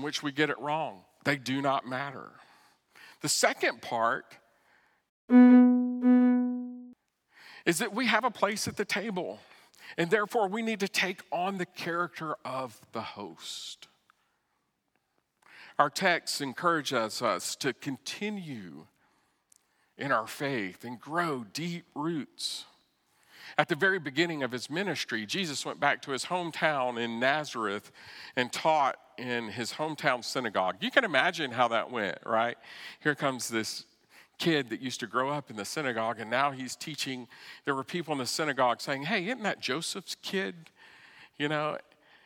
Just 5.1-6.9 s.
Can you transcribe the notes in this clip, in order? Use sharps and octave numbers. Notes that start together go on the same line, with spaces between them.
B3
B3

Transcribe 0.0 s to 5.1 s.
which we get it wrong, they do not matter. The second part